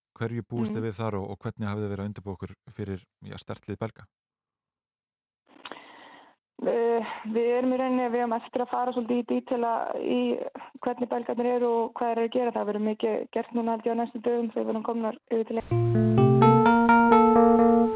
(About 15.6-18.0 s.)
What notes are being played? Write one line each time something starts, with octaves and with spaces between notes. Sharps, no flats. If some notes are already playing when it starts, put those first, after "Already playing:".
A#2 F4
A3
C3 G4
A#3 A4
A#3 A#4
A#3 A#4
A#3 A4
A#3
A#3